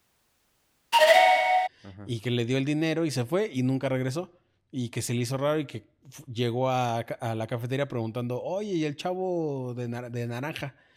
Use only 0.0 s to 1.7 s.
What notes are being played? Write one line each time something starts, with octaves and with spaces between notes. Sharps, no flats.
A#5
D#5
E5
F#5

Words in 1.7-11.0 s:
ajá. y que le dio el dinero y se fue y nunca regresó. Y que se le hizo raro y que llegó a, la cafetería preguntando, oye, ¿y el chavo de, nar- de naranja?